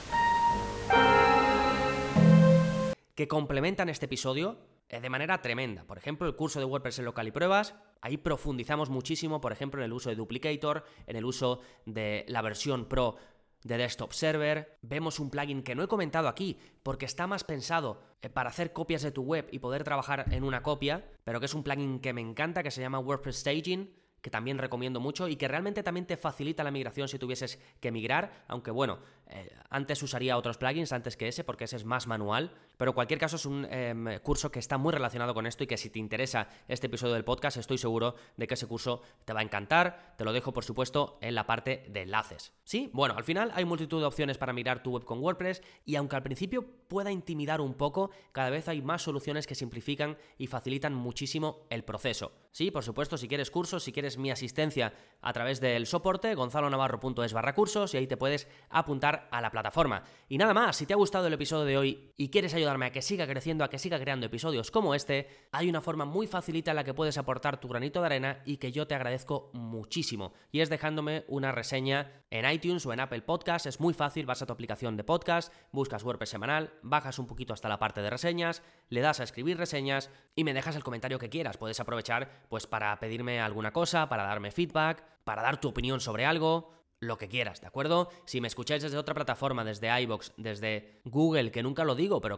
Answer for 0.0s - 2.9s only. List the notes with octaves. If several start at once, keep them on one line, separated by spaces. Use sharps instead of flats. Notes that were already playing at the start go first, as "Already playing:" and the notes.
A#5
G#1
C#2 C4 G#4 A#4 G5 E6
C3 E3 G#3 C5